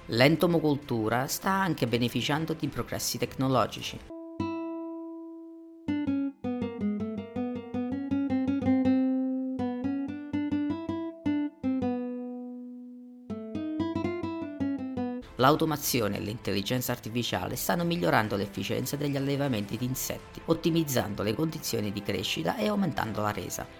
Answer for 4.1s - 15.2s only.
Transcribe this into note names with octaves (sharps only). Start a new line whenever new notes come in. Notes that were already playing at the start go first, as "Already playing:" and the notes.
Already playing: E4
E4
D4
C#4
B3
A#3
G#3
A3
A#3
B3
A#3
B3
C#4
C#4
C4
C#4
B3
C4
C4
B3
C#4
D4
D4
D4
E4
E4
D4
C4
B3
A3
D#4
E4
E4
F4
E4
D4
C#4
C4
B3